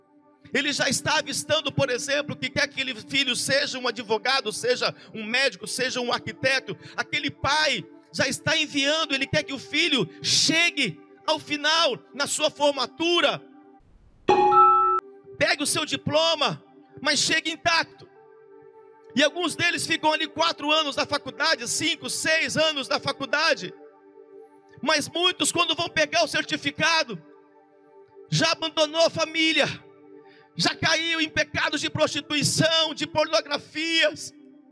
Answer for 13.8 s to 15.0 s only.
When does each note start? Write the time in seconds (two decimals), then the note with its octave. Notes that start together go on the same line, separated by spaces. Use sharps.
14.29 F#4 G#5
14.52 E6